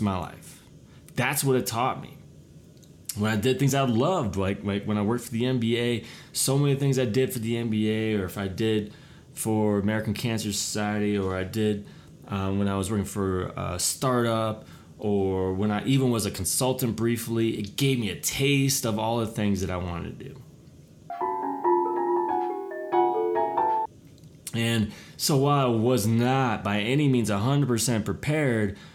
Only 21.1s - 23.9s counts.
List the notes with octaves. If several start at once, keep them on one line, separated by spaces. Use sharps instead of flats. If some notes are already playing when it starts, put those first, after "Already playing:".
Already playing: F5 G5
F#4 A5 B5
C#4 G#5 A#5
F4 A5 B5
A#4
G#5 A#5
F4
A5
D#4 F#5 G#5
G4
D#5
F4 F#5 G#5
A4
E5 G#5 A#5
B4 G5 A5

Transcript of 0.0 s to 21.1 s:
my life. That's what it taught me when I did things I loved, like like when I worked for the NBA, so many things I did for the NBA, or if I did for American Cancer Society, or I did um, when I was working for a startup, or when I even was a consultant briefly, it gave me a taste of all the things that I wanted to do.